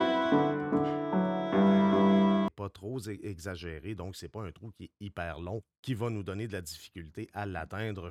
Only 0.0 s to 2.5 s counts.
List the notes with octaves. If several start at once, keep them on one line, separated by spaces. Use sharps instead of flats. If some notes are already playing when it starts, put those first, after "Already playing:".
Already playing: C4 E4 F#4
D3
D3 E4
F#3
G2
G2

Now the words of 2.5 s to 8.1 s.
pas trop exagérée, donc c'est pas un trou qui est hyper long qui va nous donner de la difficulté à l'atteindre.